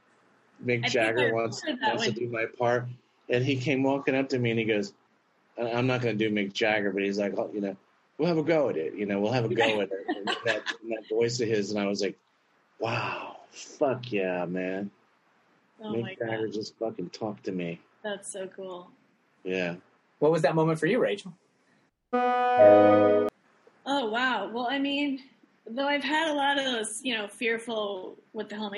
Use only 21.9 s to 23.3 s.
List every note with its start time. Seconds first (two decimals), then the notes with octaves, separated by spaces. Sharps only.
22.14 B3
22.59 G#2 D#5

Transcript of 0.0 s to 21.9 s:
Mick I Jagger wants, wants to do my part. And he came walking up to me and he goes, "I- I'm not going to do Mick Jagger, but he's like, oh, you know, we'll have a go at it. You know, we'll have a go at it. And that, and that voice of his, and I was like, wow, fuck yeah, man. Oh my Mick Jagger god, just fucking talked to me. that's so cool. Yeah. What was that moment for you, Rachel?